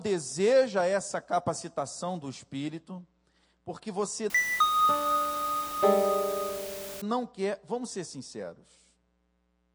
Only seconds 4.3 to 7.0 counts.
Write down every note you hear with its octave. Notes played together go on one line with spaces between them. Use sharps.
B6
D#6
D4
G3 G#3 A4